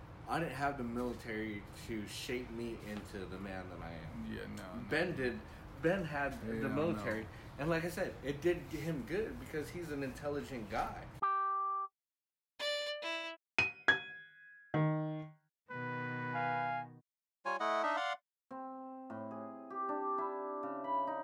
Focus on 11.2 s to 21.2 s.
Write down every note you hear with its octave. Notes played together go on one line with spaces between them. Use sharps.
G4
D5
E4
D#7
G#6
D#3
B2 D#3 B4
F5 G#5
G3 F4 C#5 G#5
A3 E4 D#5 F#5
D4 D#4 D#5 E5
D5 F5 F#5 C6
C4
A2
G#4
G4
D4
E4
C#3
B5
D#4